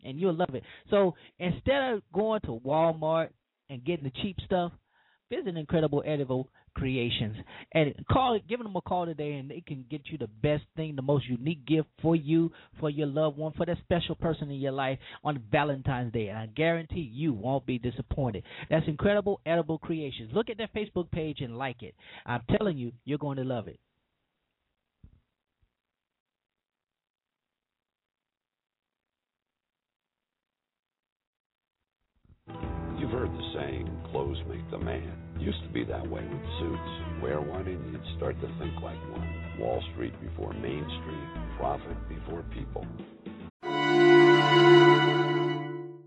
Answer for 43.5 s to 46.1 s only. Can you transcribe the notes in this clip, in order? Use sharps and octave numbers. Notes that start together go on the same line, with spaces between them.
D3 E4 F4 F#5 B5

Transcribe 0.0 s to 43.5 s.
and you'll love it. So instead of going to Walmart and getting the cheap stuff, visit Incredible Edible Creations and call it, giving them a call today, and they can get you the best thing, the most unique gift for you, for your loved one, for that special person in your life on Valentine's Day. And I guarantee you won't be disappointed. That's Incredible Edible Creations. Look at their Facebook page and like it. I'm telling you, you're going to love it. You've heard the saying, clothes make the man. Used to be that way with suits. Wear one and you'd start to think like one. Wall Street before Main Street, profit before people.